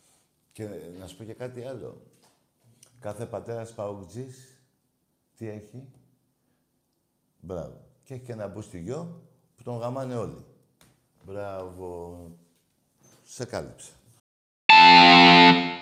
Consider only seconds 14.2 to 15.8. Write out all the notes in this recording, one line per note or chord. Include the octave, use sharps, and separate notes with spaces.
F2 A5